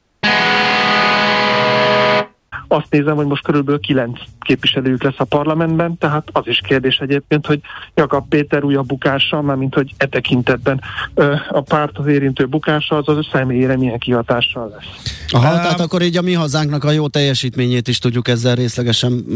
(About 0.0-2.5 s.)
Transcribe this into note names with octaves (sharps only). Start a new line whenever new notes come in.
G#3 B3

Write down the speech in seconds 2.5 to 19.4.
Azt nézem, hogy most körülbelül kilenc képviselőjük lesz a parlamentben, tehát az is kérdés egyébként, hogy Jakab Péter újabb bukása, már mint hogy e tekintetben ö, a párt az érintő bukása, az az személyére milyen kihatással lesz. Aha, um, tehát akkor így a mi hazánknak a jó teljesítményét is tudjuk ezzel részlegesen